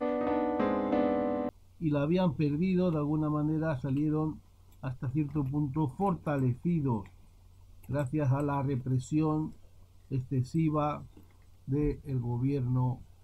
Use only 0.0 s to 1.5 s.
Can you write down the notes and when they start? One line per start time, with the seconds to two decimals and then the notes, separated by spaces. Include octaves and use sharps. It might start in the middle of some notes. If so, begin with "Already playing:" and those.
Already playing: B3 D4
0.21 D#4
0.27 B3 D4
0.60 G#3 C4
0.92 B3 D4